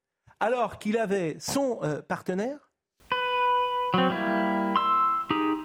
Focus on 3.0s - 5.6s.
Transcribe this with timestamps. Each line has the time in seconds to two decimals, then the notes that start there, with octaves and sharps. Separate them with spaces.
3.12 B4
3.94 F#3 C4
4.10 G3 A#3 E4
4.76 C6 E6
5.30 D#4 G4 G#4